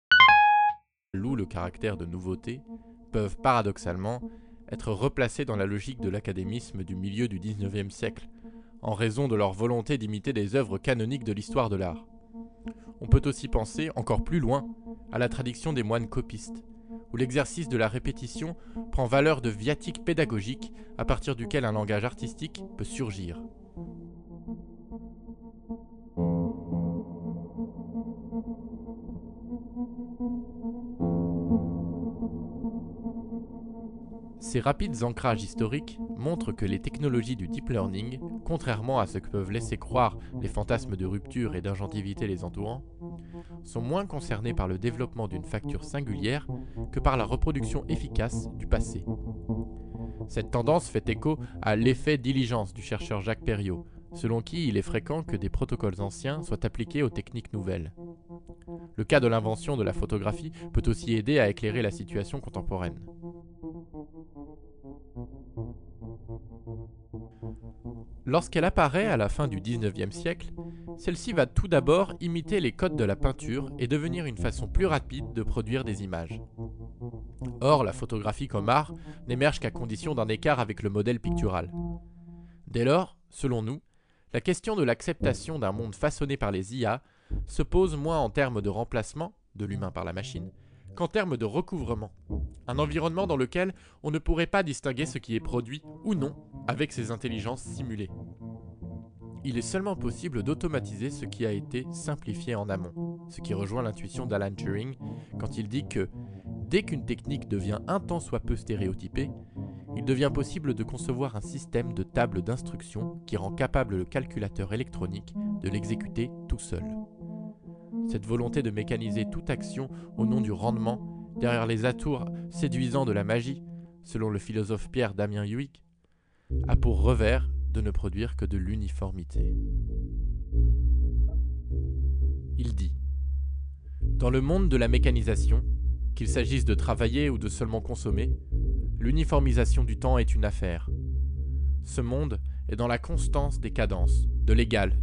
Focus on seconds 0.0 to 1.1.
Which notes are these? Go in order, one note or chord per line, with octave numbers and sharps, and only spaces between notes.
F#6
C6
G#5